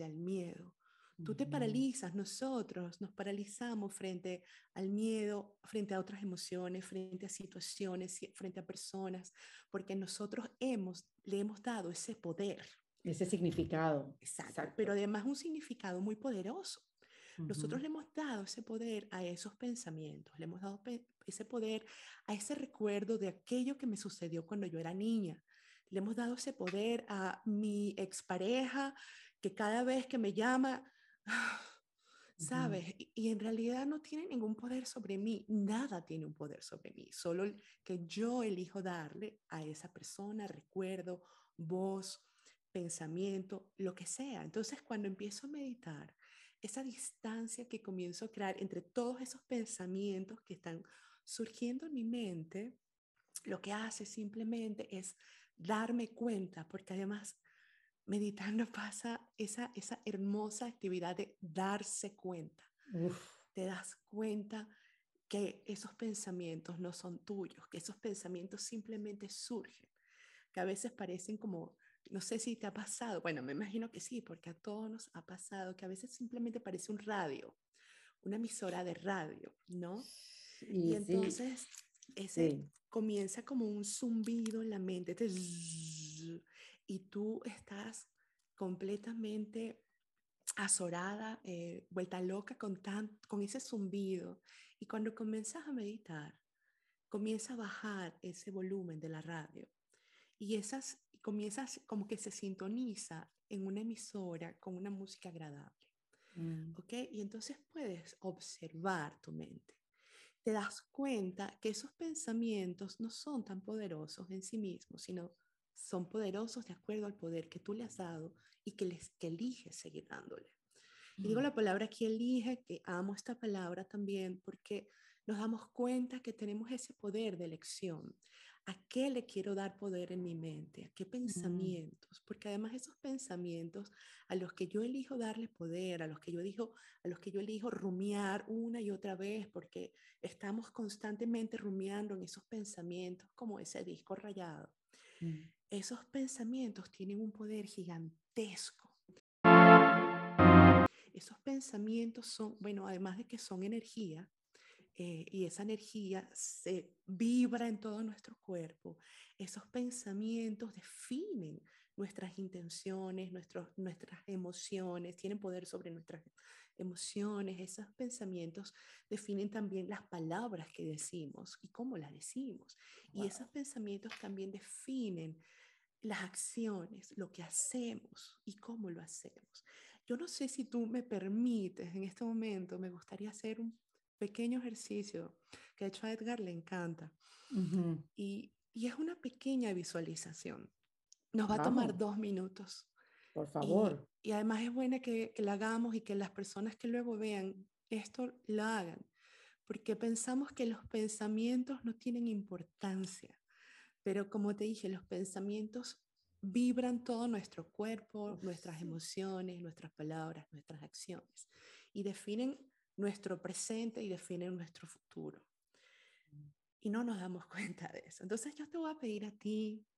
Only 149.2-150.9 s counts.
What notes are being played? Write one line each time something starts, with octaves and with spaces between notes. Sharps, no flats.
F3 A3 C#4 F4 A4
F#2 F3 C4 D#4